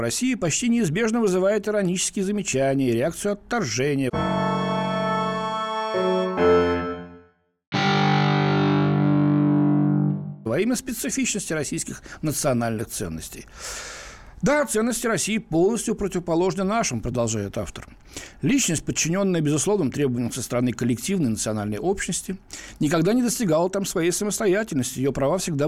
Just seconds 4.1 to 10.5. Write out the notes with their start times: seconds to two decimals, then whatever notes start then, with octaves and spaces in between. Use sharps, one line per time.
4.13 F#1 A3 A4 C#6
5.94 F#3
6.37 F2 A4 F#5 C6
7.74 D3 G3 D4 G4